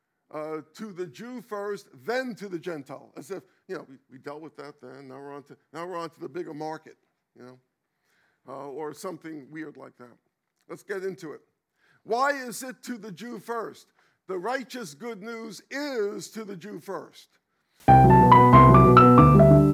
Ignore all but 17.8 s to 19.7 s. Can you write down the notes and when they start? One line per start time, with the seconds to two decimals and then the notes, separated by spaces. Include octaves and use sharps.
17.88 C2 G5
18.04 F#3
18.10 A5
18.21 B2
18.32 B5
18.37 B3
18.53 C2 C6
18.69 F#3
18.74 D6
18.85 B2
18.97 B3 E6
19.18 D2 D6
19.34 G3
19.39 E5
19.50 D3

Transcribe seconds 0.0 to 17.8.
uh, to the Jew first, then to the Gentile. As if, you know, we, we dealt with that then, now we're on to, now we're on to the bigger market, you know, uh, or something weird like that. Let's get into it. Why is it to the Jew first? The righteous good news is to the Jew first.